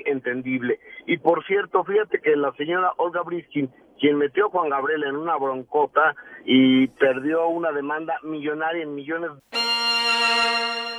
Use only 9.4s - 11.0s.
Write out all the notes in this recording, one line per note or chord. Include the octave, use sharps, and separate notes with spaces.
A#3 F6